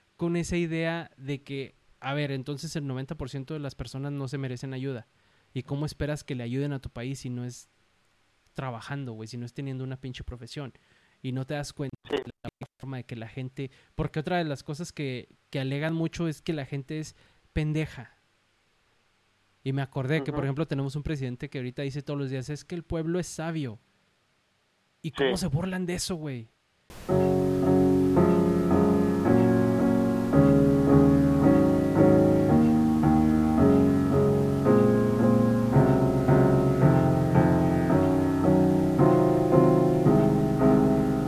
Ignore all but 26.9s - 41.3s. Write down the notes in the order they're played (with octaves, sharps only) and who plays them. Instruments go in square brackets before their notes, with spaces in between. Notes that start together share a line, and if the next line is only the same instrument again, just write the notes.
[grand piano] F#2 C#3 F#3
F#2 C#3 F#3
F#2 F3 G#3
F#2 F3 G#3
A#2 F#3 C#4
A#2 F#3 C#4
D#2 C#3 G#3 C#4
D#2 C#3 G#3 C#4
G#2 D#3 F#3 C#4
G#2 D#3 F#3 C#4
D#2 D#3 A#3
D#2 D#3 A#3
F#2 C#3 G#3
F#2 C#3 G#3
A#2 G#3 C4
A#2 G#3 C4
C#2 C3 F#3
C#2 C3 F#3
F2 C3 D#3
F2 C3 D#3
F#2 D#3 F#3 C#4
F#2 D#3 F#3 C#4
C3 D#3 F#3 C4 F4
C3 D#3 F#3 C4 F4
C2 C3 D#3 G#3
C2 C3 D#3 G#3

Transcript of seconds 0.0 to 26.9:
con esa idea de que, a ver, entonces el 90% de las personas no se merecen ayuda. ¿Y cómo esperas que le ayuden a tu país si no es trabajando, güey, si no es teniendo una pinche profesión? Y no te das cuenta Sí. de la forma de que la gente... Porque otra de las cosas que, que alegan mucho es que la gente es pendeja. Y me acordé que, por ejemplo, tenemos un presidente que ahorita dice todos los días, es que el pueblo es sabio. ¿Y cómo Sí. se burlan de eso, güey?